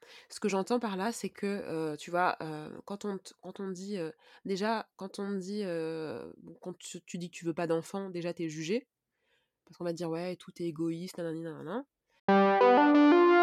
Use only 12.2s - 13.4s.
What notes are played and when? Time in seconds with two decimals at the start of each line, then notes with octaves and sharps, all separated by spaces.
12.28 G3
12.61 B3
12.77 D4
12.94 D4
13.12 F4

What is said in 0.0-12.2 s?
Ce que j'entends par là, c'est que, tu vois, quand, on quand on dit, déjà, quand on dit, quand tu, dis que tu veux pas d'enfant, déjà, tu es jugé. Parce qu'on va dire, ouais, tout est égoïste, nanana,